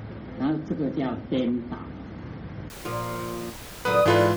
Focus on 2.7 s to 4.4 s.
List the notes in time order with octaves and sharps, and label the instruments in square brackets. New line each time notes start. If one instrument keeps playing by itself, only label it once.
[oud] A#2 F3 F4
[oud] F#2 A#2 D3 [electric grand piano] B4 [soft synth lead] D#6
[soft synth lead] G#2 [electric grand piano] E3 F4 B4 [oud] D4 G#4 A4